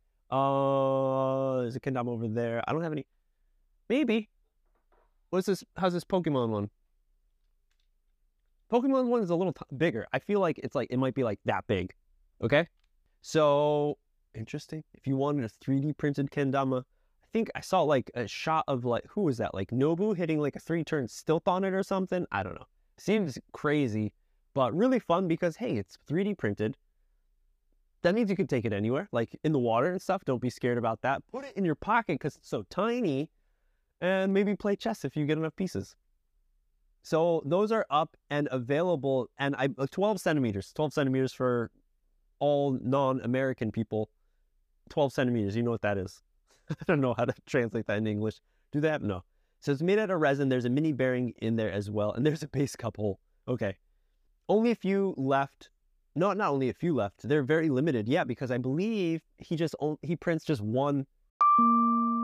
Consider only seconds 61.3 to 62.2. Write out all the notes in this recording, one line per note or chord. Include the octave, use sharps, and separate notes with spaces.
D6
A#3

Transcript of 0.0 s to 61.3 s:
Uh, there's a Kendama over there. I don't have any. Maybe. What's this? How's this Pokemon one? Pokemon one is a little bigger. I feel like it's like it might be like that big. Okay, so interesting. If you wanted a 3D printed Kendama, I think I saw like a shot of like who was that? Like Nobu hitting like a three turn stilt on it or something. I don't know. Seems crazy, but really fun because, hey, it's 3D printed. That means you can take it anywhere, like in the water and stuff. Don't be scared about that. Put it in your pocket because it's so tiny and maybe play chess if you get enough pieces. So those are up and available, and I uh, 12 centimeters, 12 centimeters for all non-American people. 12 centimeters, you know what that is. I don't know how to translate that in English. Do have no? So it's made out of resin. There's a mini bearing in there as well. And there's a base cup hole. Okay. Only a few left. No, not only a few left. They're very limited. Yeah, because I believe he just he prints just one